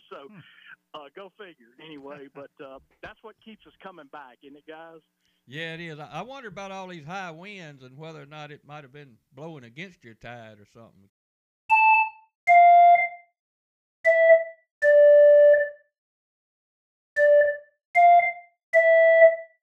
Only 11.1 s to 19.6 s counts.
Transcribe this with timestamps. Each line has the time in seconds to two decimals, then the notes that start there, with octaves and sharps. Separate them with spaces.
11.70 A5
12.48 F5
14.05 E5
14.83 D5
17.17 D5
17.96 F5
18.74 E5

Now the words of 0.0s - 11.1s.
so uh, go figure. Anyway, but uh, that's what keeps us coming back, isn't it, guys? Yeah, it is. I wonder about all these high winds and whether or not it might have been blowing against your tide or something.